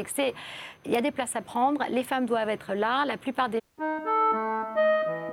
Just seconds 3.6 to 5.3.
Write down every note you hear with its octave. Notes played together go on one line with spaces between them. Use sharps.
D#4
A4
A3
D#5
E3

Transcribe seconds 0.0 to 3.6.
que c'est, il y a des places à prendre, les femmes doivent être là, la plupart des